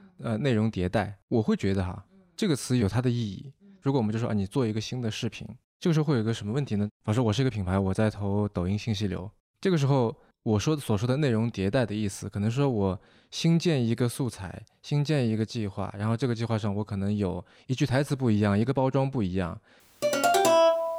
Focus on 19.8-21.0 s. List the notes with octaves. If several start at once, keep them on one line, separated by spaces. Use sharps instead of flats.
D5
C#4
F5
G4
E4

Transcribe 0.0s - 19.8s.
呃，内容迭代，我会觉得哈，这个词有它的意义。如果我们就说啊，你做一个新的视频，这个时候会有一个什么问题呢？比方说，我是一个品牌，我在投抖音信息流，这个时候我说的所说的内容迭代的意思，可能说我新建一个素材，新建一个计划，然后这个计划上我可能有一句台词不一样，一个包装不一样，